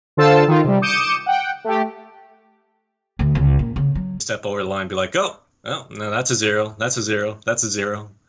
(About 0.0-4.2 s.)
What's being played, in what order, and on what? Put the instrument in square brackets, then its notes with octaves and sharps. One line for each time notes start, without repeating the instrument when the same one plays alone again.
[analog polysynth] D3 F4 A4 C5 A5 E6
D#3 F4
C3 G3
D6 D#6 G6 C#7 D#7 E7
F#5 G5
A3 G4
[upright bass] D2
C#2
A#2
C#3
F#3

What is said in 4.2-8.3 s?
step over the line, be like, "Oh, oh, no, that's a zero. That's a zero. That's a zero.